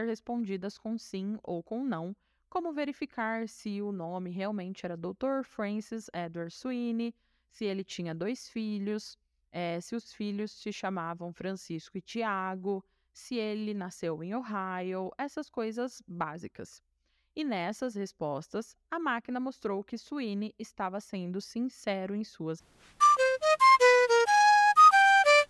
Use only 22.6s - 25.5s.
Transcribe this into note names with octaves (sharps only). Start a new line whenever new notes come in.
D6
C5
D#5
C6
B4
A#4
G#5
D#6
G5
D5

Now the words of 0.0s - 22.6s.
respondidas com sim ou com não, como verificar se o nome realmente era Dr. Francis Edward Sweeney, se ele tinha dois filhos, é, se os filhos se chamavam Francisco e Tiago, se ele nasceu em Ohio, essas coisas básicas. E nessas respostas, a máquina mostrou que Sweeney estava sendo sincero em suas